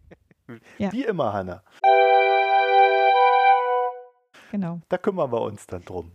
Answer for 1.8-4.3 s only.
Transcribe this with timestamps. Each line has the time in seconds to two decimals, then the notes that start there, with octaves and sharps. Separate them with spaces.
1.84 G4 B4 E5 G5
3.12 B4 F#5 B5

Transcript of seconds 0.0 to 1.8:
Ja. Wie immer, Hanna.